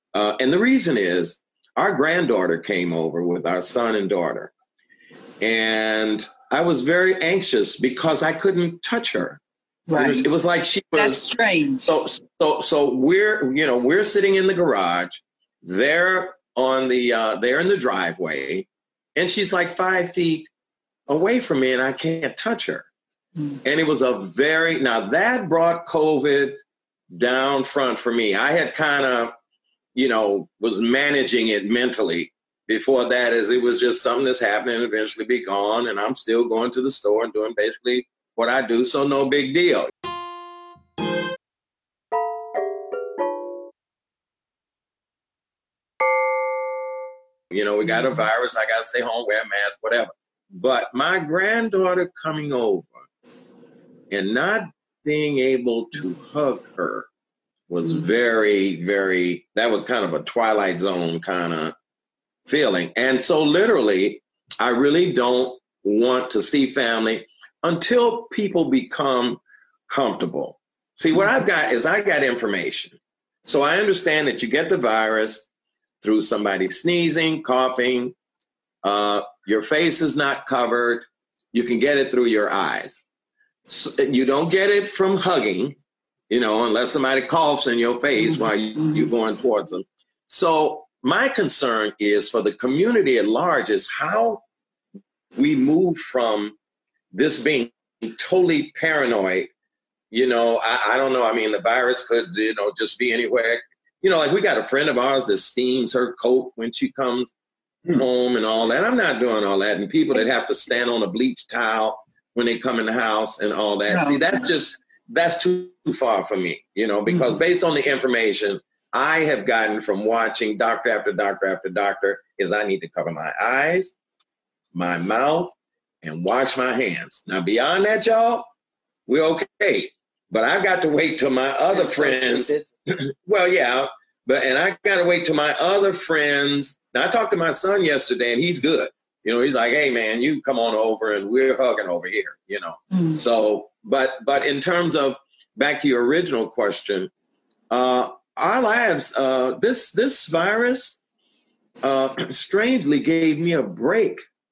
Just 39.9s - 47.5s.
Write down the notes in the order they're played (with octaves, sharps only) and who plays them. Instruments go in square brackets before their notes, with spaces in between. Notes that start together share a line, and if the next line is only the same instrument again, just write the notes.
[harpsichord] F4
[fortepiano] D#3 F3 G#3 [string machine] C5 G6 [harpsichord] G#5
[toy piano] A4 F5 A#5 B5
G4 G#4 D5 E5 F#5
G#4 B4
D#4 F4 C#5 A5 C#6
[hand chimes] C5 A5 D6 C7 C#7